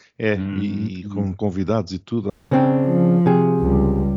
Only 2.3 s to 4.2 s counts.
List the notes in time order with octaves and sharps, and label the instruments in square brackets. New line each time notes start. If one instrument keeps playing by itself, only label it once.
[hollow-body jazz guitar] C#3 C4 D4
[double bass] F3
[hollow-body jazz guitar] C3 G#4
[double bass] C#2 G3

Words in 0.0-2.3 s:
É, Hum. e com convidados e tudo